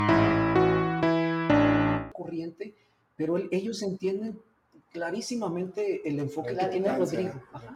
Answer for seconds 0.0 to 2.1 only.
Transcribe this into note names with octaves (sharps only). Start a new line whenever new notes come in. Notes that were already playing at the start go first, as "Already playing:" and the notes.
Already playing: G#2
A1 E4
E3 F#4
E3 E4
A1 D4